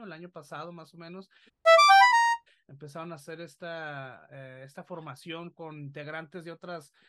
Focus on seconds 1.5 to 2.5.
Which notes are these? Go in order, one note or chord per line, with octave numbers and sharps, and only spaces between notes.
E5
D6
G5
B5
A#5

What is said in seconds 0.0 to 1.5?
el año pasado más o menos,